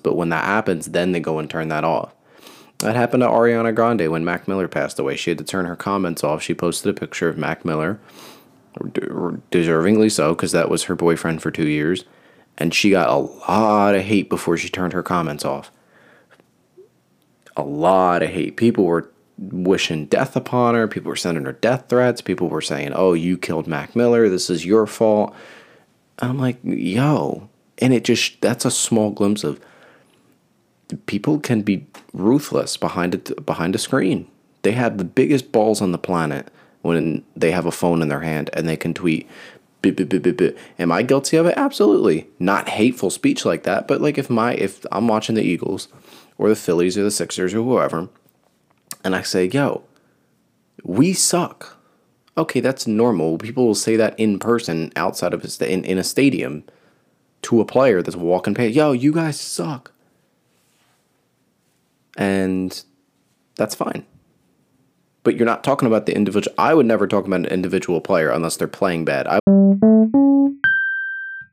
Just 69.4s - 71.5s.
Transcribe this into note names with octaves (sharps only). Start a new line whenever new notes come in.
G3
A3
C#4
G6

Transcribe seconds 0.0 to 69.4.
But when that happens, then they go and turn that off. That happened to Ariana Grande when Mac Miller passed away. She had to turn her comments off. She posted a picture of Mac Miller, deservingly so, because that was her boyfriend for two years. And she got a lot of hate before she turned her comments off. A lot of hate. People were wishing death upon her. People were sending her death threats. People were saying, oh, you killed Mac Miller. This is your fault. I'm like, yo. And it just, that's a small glimpse of people can be ruthless behind it behind a screen. They have the biggest balls on the planet when they have a phone in their hand and they can tweet. Am I guilty of it? Absolutely. Not hateful speech like that, but like if my if I'm watching the Eagles or the Phillies or the Sixers or whoever, and I say, yo, we suck. Okay, that's normal. People will say that in person outside of a in, in a stadium to a player that's walking past. Yo, you guys suck. And that's fine. But you're not talking about the individual. I would never talk about an individual player unless they're playing bad. I